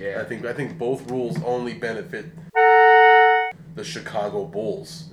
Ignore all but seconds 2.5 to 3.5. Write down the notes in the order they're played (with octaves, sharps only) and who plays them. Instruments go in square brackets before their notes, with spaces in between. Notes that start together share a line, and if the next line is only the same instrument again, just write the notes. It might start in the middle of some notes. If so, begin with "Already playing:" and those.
[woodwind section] A4 F#5 A#5